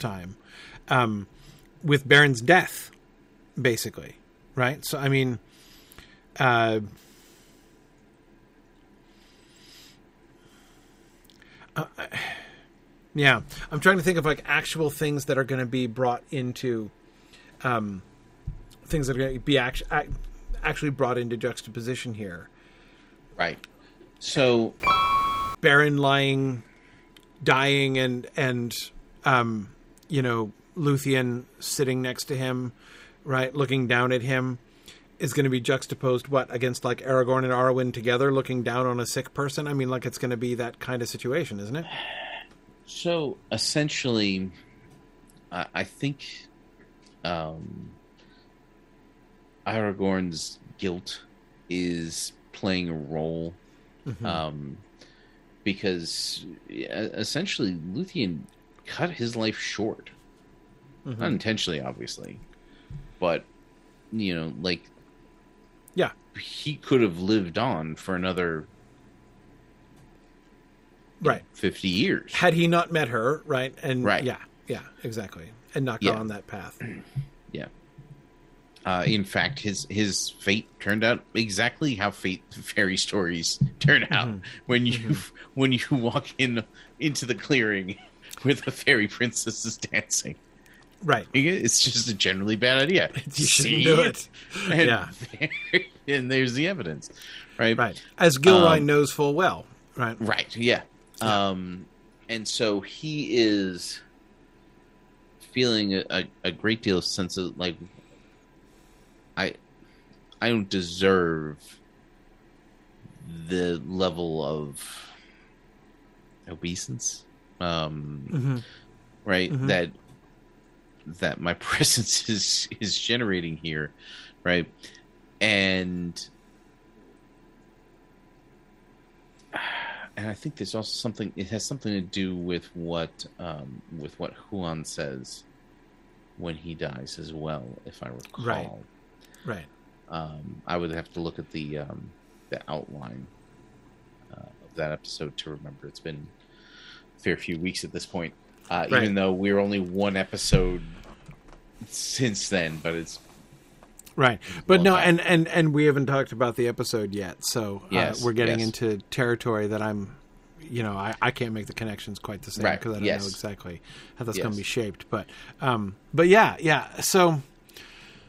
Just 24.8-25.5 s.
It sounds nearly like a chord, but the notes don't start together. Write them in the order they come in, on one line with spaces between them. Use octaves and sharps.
D7 C#6 E6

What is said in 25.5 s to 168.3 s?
Beren lying, dying, and and um, you know Luthien sitting next to him, right, looking down at him, is going to be juxtaposed what against like Aragorn and Arwen together, looking down on a sick person. I mean, like it's going to be that kind of situation, isn't it? So essentially, I, I think um, Aragorn's guilt is playing a role um, because essentially Luthien cut his life short not intentionally, obviously, but you know, like Yeah. he could have lived on for another Right. fifty years. Had he not met her, right? And Right. yeah, yeah, exactly. And not Yeah. gone on that path. Yeah. Uh, in fact, his his fate turned out exactly how fate fairy stories turn out. When you when you walk in into the clearing where the fairy princess is dancing, Right. it's just a generally bad idea. You shouldn't do it. And, Yeah. and there's the evidence, right? Right. As Gilroy Um, knows full well. Right. Right. Yeah. Um, and so he is feeling a, a, great deal of sense of like, I, I don't deserve the level of obeisance, um, hmm right? Mhm. That that my presence is is generating here, right? And and I think there's also something. It has something to do with what um, with what Huan says when he dies as well, if I recall. Right. Right. Um, I would have to look at the um, the outline uh, of that episode to remember. It's been a fair few weeks at this point, uh, Right. even though we're only one episode since then. But it's Right. But no, that- and, and, and we haven't talked about the episode yet. So uh, we're getting yes. into territory that I'm, you know, I, I can't make the connections quite the same Right, because I don't yes. know exactly how that's going to be shaped. But, um, but yeah, yeah. So,